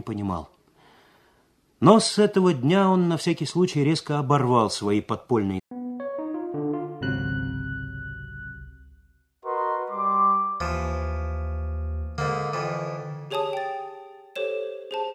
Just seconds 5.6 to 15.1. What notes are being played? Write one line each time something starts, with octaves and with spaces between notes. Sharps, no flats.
B3
C#5
D#4
F4
D3
F4
G#1 C#2 C3 F#3 F#6
F#4 A#4 B4 D#5 C6
G3 C6 D6
D#2 E3 F3
G#2 D3 A#3
F2 E3
G4 G#4 C#5 G#5 A5 D#6
G5 A6
G4 A4 C5 C#5 E7
G#4 C5 A5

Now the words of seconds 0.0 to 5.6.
понимал. Но с этого дня он на всякий случай резко оборвал свои подпольные